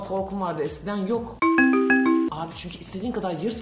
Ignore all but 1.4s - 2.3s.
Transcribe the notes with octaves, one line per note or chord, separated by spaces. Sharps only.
E4
C4
G4
C4
E4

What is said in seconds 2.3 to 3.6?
abi çünkü istediğin kadar yırt